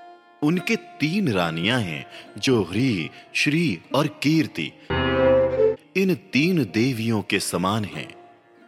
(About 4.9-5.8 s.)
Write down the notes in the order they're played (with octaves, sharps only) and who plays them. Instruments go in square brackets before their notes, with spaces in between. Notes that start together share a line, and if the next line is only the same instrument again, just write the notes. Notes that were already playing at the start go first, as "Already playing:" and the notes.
Already playing: [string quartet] E2 C3 E3 C4
[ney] C5
C5
A4